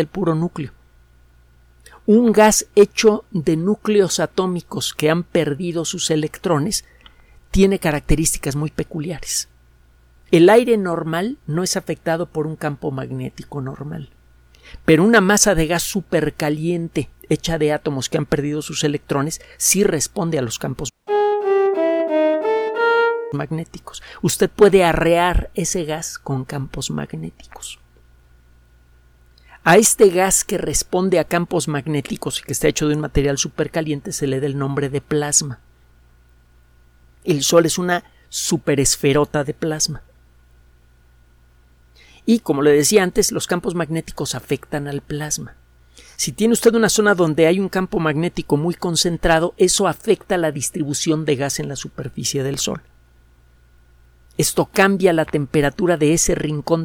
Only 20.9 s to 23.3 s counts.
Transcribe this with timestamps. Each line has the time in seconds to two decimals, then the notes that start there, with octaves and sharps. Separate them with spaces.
21.09 G#4
21.43 G4
21.76 E4
22.10 D#4
22.44 A4
22.77 A#4